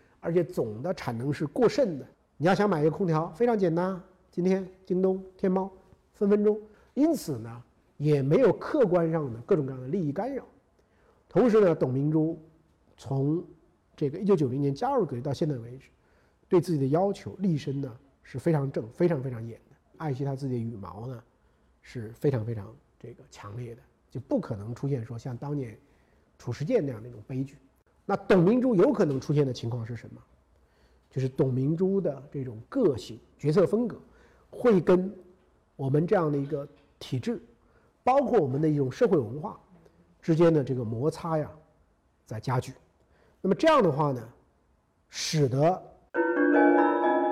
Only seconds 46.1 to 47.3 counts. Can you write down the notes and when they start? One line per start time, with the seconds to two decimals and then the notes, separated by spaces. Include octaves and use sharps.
46.14 E4 F4 B4 C#5
46.36 D4 G4 C#5 D5 C#6
46.52 A#4 B4 C#5 D#5 F5 G#5
46.77 E4 D5 B5 E6
47.03 C#4 D#4 F4 D#5 G#5